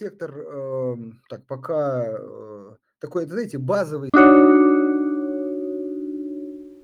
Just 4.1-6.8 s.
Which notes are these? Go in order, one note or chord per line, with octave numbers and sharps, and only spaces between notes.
D4 D#4 F#4 C#5